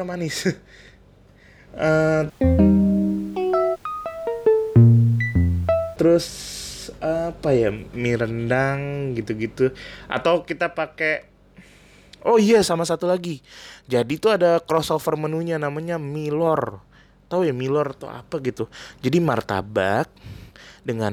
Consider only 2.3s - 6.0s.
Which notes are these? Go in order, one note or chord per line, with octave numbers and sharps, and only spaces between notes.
E2 C4
G3 D#4
F#4
E5
D#6
E5
A#4
A4
A#2
B6
F2
E5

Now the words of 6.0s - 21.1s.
terus apa ya mie rendang gitu-gitu. Atau kita pakai oh iya sama satu lagi. Jadi tuh ada crossover menunya namanya milor tahu ya Miller atau apa gitu. Jadi martabak dengan